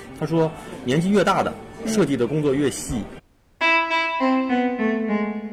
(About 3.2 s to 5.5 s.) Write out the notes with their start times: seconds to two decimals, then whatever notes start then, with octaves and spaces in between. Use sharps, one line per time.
3.60 E4
3.90 E4
4.20 C4
4.49 B3
4.79 A3
5.08 G#3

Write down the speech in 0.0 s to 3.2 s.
他说，年纪越大的，设计的工作越细，